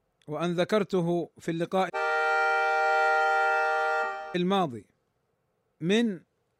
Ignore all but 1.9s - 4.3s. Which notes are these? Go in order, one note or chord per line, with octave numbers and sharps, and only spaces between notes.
G4 A#4 D#5 G5 A5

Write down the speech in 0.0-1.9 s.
وأن ذكرته في اللقاء